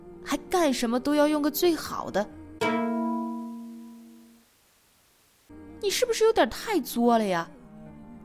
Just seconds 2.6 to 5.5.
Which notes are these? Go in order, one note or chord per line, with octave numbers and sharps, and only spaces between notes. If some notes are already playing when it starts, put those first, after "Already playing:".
A#3 E4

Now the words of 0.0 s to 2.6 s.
还干什么都要用个最好的，